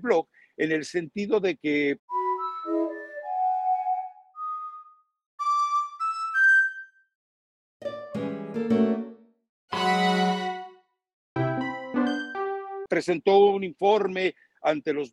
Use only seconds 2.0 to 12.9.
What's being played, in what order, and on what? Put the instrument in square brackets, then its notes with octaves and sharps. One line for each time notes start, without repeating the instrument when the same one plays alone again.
[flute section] F#4 B5
E6
E4 G#4 D#5
D5
F#5 G#5
D#6
[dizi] D6
E6
G6
[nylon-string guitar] D5 D#5
E3 G3 G#3 C#4
A#3 A4
A3 A#3 C#4 D4 F#4 A4
[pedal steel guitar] F#3 G#3 C6 [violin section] F#4 F#5 B5
[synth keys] C3 E4 G5
C4 B5
B3 D4 C5
G6
G4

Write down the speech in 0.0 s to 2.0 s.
blog, en el sentido de que